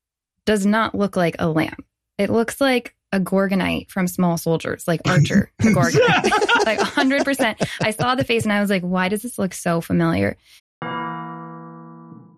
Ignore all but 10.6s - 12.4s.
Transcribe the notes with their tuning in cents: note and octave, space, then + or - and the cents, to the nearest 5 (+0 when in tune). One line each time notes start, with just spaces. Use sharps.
E3 +0 A#3 -5 F5 +40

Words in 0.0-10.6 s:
does not look like a lamb? It looks like a Gorgonite from Small Soldiers, like Archer the Gorgonite. like 100%. I saw the face and I was like, why does this look so familiar?